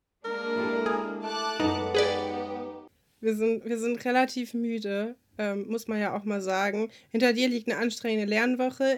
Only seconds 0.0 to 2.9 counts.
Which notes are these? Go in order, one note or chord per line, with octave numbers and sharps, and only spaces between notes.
G#3 A#3 D4 A#4
E4 G4 A4
G#4
A3 A5 D6 F#6
F#2 G#3 B3 D#4 A4
D#4 G4 G#4 B4 D5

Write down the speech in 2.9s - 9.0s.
Wir sind, wir sind relativ müde, ähm, muss man ja auch mal sagen. Hinter dir liegt eine anstrengende Lernwoche.